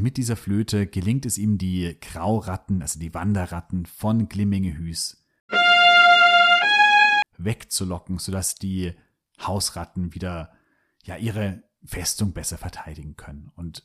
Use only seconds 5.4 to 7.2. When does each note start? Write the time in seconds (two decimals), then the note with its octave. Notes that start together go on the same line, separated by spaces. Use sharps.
5.54 F5
6.64 G#5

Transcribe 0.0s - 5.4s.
mit dieser Flöte gelingt es ihm, die Grauratten, also die Wanderratten von Glimmingehüs